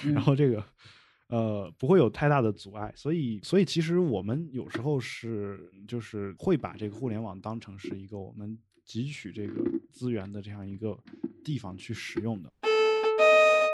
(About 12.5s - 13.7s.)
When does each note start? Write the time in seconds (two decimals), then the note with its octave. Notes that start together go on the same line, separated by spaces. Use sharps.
12.64 A4
13.19 D#5